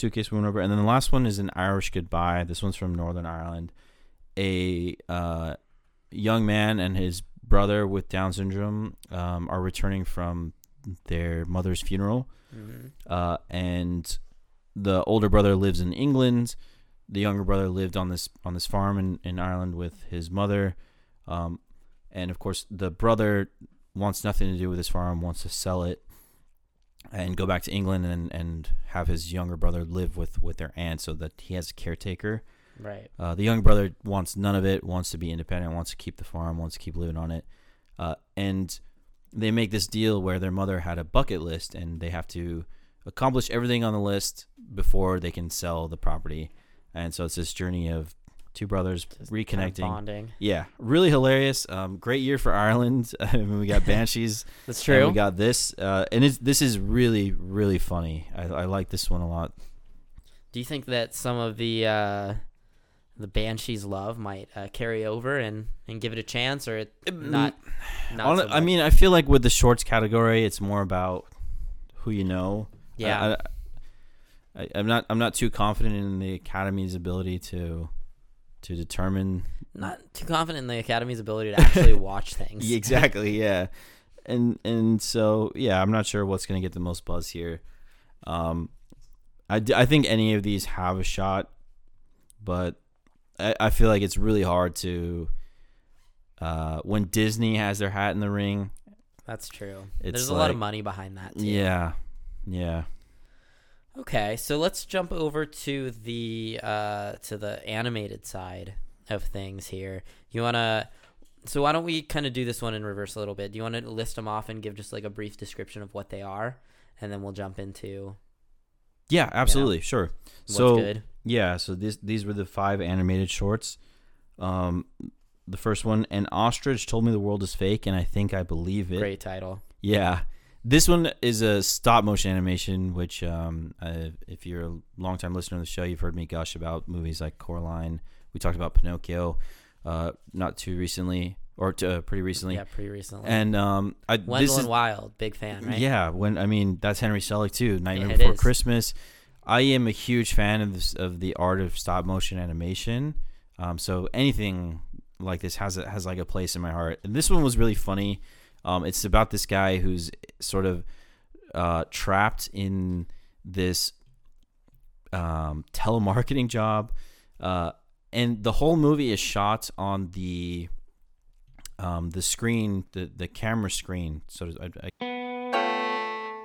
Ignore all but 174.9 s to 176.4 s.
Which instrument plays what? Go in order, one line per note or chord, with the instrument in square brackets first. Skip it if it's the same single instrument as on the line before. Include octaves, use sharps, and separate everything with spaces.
[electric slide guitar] B3
[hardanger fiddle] A3 [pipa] F4 C#5 G5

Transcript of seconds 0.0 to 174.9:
Suitcase we went over, and then the last one is an Irish Goodbye. This one's from Northern Ireland. A uh, young man and his brother with Down syndrome um, are returning from their mother's funeral Mm-hmm. uh, and the older brother lives in England. The younger brother lived on this on this farm in, in Ireland with his mother, um, and of course the brother wants nothing to do with his farm, wants to sell it, and go back to England and and have his younger brother live with with their aunt, so that he has a caretaker. Right. Uh, the young brother wants none of it, wants to be independent, wants to keep the farm, wants to keep living on it. Uh, and they make this deal where their mother had a bucket list and they have to accomplish everything on the list before they can sell the property. And so it's this journey of two brothers Just reconnecting. Kind of bonding. yeah, really hilarious. Um, great year for Ireland. I mean, we got Banshees. That's and true. we got this, uh, and it's, this is really, really funny. I, I like this one a lot. Do you think that some of the uh, the Banshees love might uh, carry over and, and give it a chance, or it not? not Hon- so I mean, I feel like with the shorts category, it's more about who you know. yeah, I, I'm not. I'm not too confident in the Academy's ability to to determine not too confident in the Academy's ability to actually watch things. Exactly. Yeah, and and so yeah, I'm not sure what's gonna get the most buzz here. Um, I, I think any of these have a shot, but I, I feel like it's really hard to. Uh, when Disney has their hat in the ring, That's true. There's a lot of money behind that. Too. yeah, yeah. Okay, so let's jump over to the uh, to the animated side of things here. You wanna? So why don't we kind of do this one in reverse a little bit? Do you want to list them off and give just like a brief description of what they are, and then we'll jump into Yeah, absolutely, sure. what's so good. Yeah, so this these were the five animated shorts. Um, the first one, an ostrich told me the world is fake, and I think I believe it. Great title. Yeah, this one is a stop motion animation, which um, uh, if you're a longtime listener of the show, you've heard me gush about movies like Coraline. We talked about Pinocchio, uh, not too recently, or t- uh, pretty recently. Yeah, pretty recently. And um, I this is Wild, big fan, right? yeah, when I mean that's Henry Selick too. Nightmare Yeah, Before is. Christmas. I am a huge fan of this of the art of stop motion animation. Um, so anything like this has a, has like a place in my heart. And this one was really funny. Um, it's about this guy who's sort of uh, trapped in this um, telemarketing job, uh, and the whole movie is shot on the um, the screen, the the camera screen. So I, I